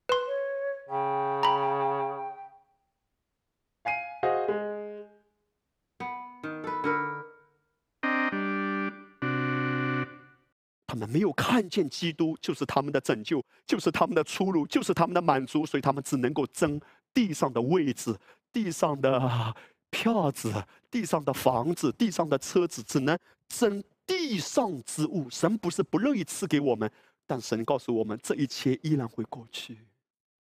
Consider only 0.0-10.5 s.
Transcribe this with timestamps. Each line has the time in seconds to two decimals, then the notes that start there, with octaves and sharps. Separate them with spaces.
0.09 B4 C6
0.26 C#5
0.89 C#3 G5
1.43 A#5 B5
3.85 F5 G#5 C7 D#7
4.23 F#4 G#4 C5 D#5 F5 F#5
4.48 G#3
6.00 B3
6.43 D#3
6.64 A4 B4
6.84 D3 A#4 B4
8.03 C4 D4 D#5 G5 A#5
8.32 G3 D4
9.22 C3 D4 F#4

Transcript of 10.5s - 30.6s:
他们没有看见基督就是他们的拯救，就是他们的出路，就是他们的满足，所以他们只能够争地上的位置、地上的票子、地上的房子、地上的车子，只能争。地上之物，神不是不乐意赐给我们，但神告诉我们，这一切依然会过去。